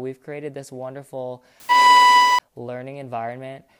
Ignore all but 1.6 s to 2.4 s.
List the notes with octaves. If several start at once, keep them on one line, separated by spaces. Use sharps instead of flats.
B5